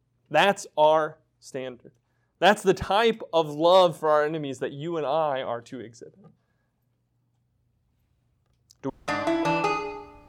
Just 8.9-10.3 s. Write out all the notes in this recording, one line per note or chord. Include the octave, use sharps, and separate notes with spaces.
G#2 D4
E4
E3 D4
G#4